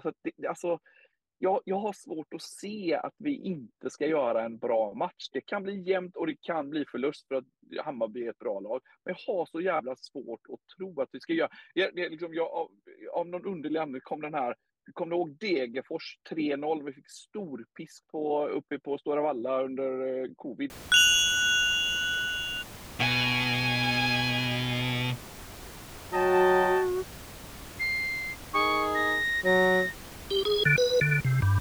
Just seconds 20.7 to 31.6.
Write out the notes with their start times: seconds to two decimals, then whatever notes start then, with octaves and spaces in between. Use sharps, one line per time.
20.92 F#6 F7 F#7
23.00 B2 G#5
26.13 F#3 F#4 D#5 G5 A5
27.80 C7
28.54 D#4 G#4 A#4 C#6
28.95 A#6
29.45 F#3 A#6
30.31 G4
30.45 G#4
30.65 D3
30.78 B4
31.01 D3
31.25 C3
31.42 G2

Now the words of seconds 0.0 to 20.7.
Så det, alltså, jag, jag har svårt att se att vi inte ska göra en bra match. Det kan bli jämnt och det kan bli förlust för att Hammarby är ett bra lag. Men jag har så jävla svårt att tro att vi ska göra... Jag, det, liksom, jag, av, av någon underlig anledning kom den här Kommer du ihåg Degerfors 3-0? Vi fick stor pisk på, uppe på Stora Valla under eh, covid.